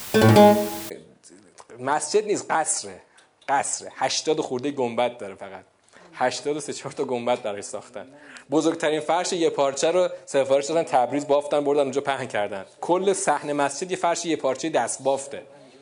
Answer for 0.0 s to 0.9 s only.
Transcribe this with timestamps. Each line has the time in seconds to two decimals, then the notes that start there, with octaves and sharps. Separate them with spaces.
0.14 A3
0.21 A2
0.29 G#2
0.36 G#3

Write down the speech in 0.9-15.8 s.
مسجد نیست قصره. قصره. 80 خورده گنبد داره فقط. 83 4 تا گنبد درش ساختن. بزرگترین فرش یه پارچه رو سفارش دادن تبریز بافتن بردن اونجا پهن کردن. کل صحن مسجد یه فرش یه پارچه دست بافته.